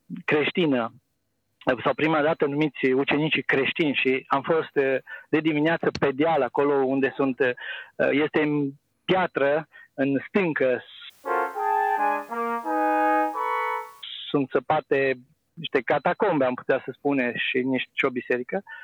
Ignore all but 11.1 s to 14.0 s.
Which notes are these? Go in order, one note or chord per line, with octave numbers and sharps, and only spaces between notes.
C#4 F4 F#4 A4 A#4 C5
G#4 G5 A5
G#3 D4 G#5
A#3
D#4 B4 G#5
A4 B4 A#5 B5 C#6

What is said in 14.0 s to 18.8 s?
sunt săpate niște catacombe, am putea să spune, și niște o biserică,